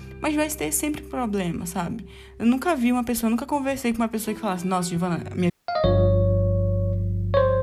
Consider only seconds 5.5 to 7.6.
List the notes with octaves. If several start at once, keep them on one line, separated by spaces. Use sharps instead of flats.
F5
D#5
G1 G2 F3 C#5
C#5
C5